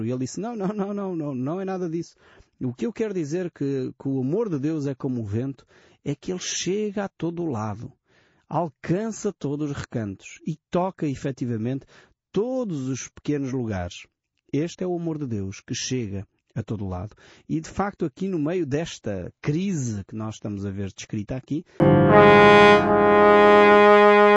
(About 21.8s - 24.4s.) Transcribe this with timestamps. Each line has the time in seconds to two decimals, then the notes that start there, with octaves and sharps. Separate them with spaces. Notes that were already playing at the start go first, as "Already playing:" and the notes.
Already playing: A1 G2 D3 F3
22.09 G#3
22.82 G#3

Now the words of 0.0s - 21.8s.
E ele disse, não, não, não, não, não, não é nada disso. O que eu quero dizer que, que o amor de Deus é como o vento, é que ele chega a todo o lado, alcança todos os recantos e toca efetivamente todos os pequenos lugares. Este é o amor de Deus que chega a todo lado. E de facto aqui no meio desta crise que nós estamos a ver descrita aqui,